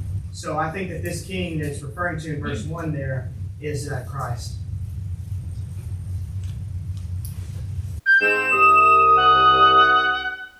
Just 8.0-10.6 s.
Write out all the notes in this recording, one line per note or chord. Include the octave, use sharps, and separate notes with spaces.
G6
G#2 C4 E7
C2 D#6
F#5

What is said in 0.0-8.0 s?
So I think that this king that's referring to in verse one there is uh, Christ.